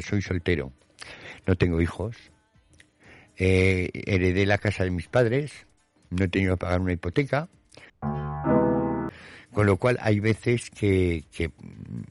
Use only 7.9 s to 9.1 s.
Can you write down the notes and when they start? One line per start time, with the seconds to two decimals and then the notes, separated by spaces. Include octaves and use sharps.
8.02 D2
8.44 C3 E3 G#3 B3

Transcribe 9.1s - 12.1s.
con lo cual hay veces que, que